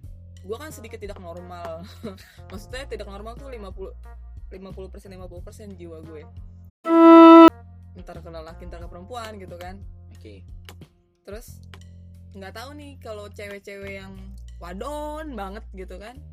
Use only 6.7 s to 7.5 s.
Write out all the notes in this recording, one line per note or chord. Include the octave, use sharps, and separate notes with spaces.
E4